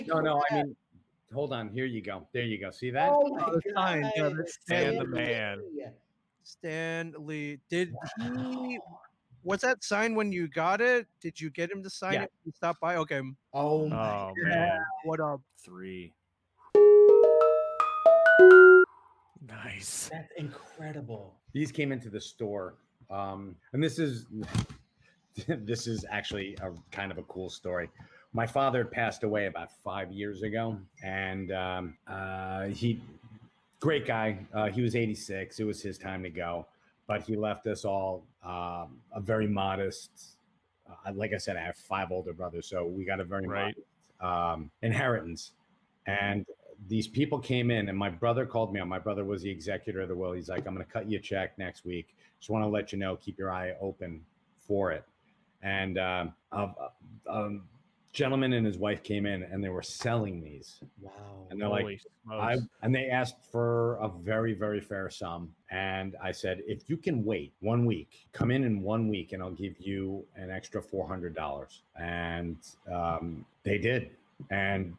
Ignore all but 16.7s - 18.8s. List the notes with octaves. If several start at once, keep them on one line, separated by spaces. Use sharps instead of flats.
G#4
A#4
D#5
E6
D#6
E5
F#6
F#4
F6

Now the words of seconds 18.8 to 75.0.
nice. that's incredible. These came into the store, um, and this is this is actually a kind of a cool story. My father had passed away about five years ago, and um, uh, he great guy. Uh, he was 86. It was his time to go, but he left us all um, a very modest. Uh, like I said, I have five older brothers, so we got a very Right. modest um, inheritance. And these people came in, and my brother called me up. My brother was the executor of the will. He's like, "I'm going to cut you a check next week. Just want to let you know, keep your eye open for it." And um, a, a- a gentleman and his wife came in, and they were selling these. Wow. And they're Holy like, I, smokes. and they asked for a very, very fair sum. And I said, if you can wait one week, come in in one week, and I'll give you an extra four hundred dollars. And um, they did. And